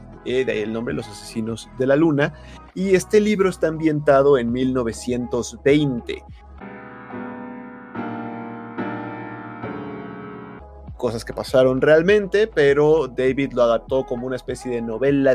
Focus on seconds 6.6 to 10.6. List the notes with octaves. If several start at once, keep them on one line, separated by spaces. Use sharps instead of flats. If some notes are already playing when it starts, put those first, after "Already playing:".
Already playing: C#2 B2 G3 B3
C#2 B2 G3 B3
B1 A#2 G3 A#3 D4
B1 A#2 G3 A#3 D4
E1 D2 C#3 F#3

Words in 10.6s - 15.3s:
Cosas que pasaron realmente, pero David lo adaptó como una especie de novela